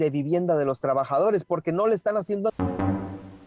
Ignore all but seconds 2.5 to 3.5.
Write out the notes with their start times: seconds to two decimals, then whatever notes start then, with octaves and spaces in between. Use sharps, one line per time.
2.59 F#2
2.79 G2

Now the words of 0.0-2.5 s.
de vivienda de los trabajadores porque no le están haciendo